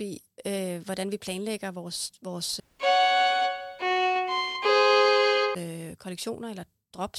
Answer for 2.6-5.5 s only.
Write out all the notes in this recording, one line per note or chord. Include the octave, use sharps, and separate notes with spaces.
C#5 F#5
F#4
C6
G#4 C5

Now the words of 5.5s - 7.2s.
øh, kollektioner, eller drops,